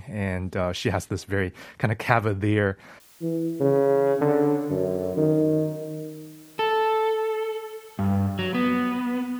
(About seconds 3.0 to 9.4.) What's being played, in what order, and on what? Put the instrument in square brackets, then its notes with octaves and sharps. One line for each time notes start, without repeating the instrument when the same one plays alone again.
[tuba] E3
C#3
D3
F#2
D#3
[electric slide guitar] A4
G2
F#3
B3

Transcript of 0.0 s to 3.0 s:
And uh, she has this very kind of cavalier,